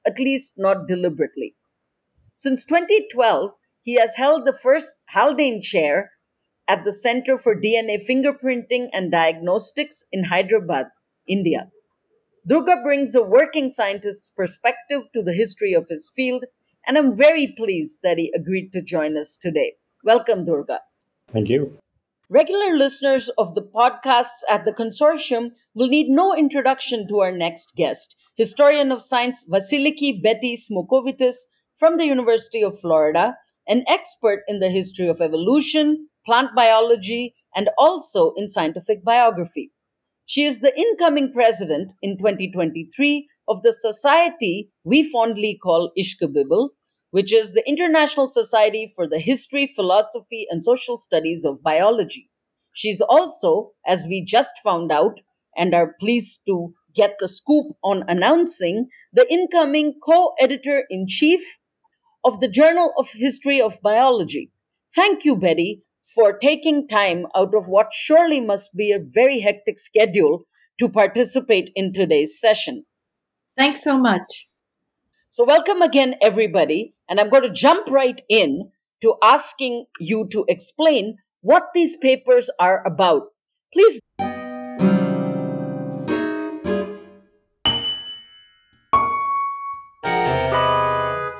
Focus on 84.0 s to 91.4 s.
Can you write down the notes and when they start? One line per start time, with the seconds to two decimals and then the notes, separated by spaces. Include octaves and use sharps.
84.19 B3 D#5 G5
84.79 C3 D#3 F#3 G3 C#4 F4
86.08 D#4 F#4 G#4 B4 C#5 E5
86.64 G3 E4 F4 G#4
87.66 F#7
88.93 C#6
90.04 A#1 G#3 A#4 F#5 G5 A#5
90.25 E2 C3 C5
90.52 G4 G#4 B4 D#5 B5